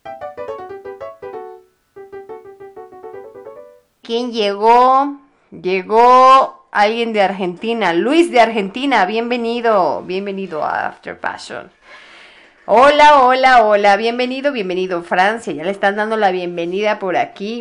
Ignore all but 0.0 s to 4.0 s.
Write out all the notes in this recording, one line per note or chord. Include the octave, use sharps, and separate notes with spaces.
E5 G5
D5 F#5
B4 D5
A4 C#5
F#4
G4
G4 B4
C#5 E5
G4 B4
F#4 A4
G4
G4
F#4 A4
G4
G4
F#4 A4
F#4
F#4 A4
G4 B4
A4 C#5
G4 B4
A4 C#5
B4 D5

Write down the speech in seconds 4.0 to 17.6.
¿Quién llegó? Llegó alguien de Argentina. Luis de Argentina, bienvenido. Bienvenido a After Passion. Hola, hola, hola. Bienvenido, bienvenido Francia. Ya le están dando la bienvenida por aquí.